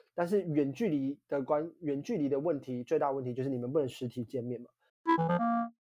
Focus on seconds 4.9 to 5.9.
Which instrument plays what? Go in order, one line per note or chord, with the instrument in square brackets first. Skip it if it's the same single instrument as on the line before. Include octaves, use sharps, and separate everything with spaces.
[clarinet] E4
E3
F3
A#3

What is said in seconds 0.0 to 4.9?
但是远距离的关，远距离的问题，最大问题就是你们不能实体见面嘛？